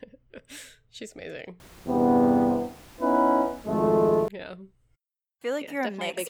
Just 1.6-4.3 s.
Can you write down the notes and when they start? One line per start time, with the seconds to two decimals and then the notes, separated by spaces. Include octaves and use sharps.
1.87 E2 G2 C3 B3
3.00 B3 C#4 D#4 E4 B4
3.65 G#1 F2 G#3 A3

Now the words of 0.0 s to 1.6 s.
She's amazing.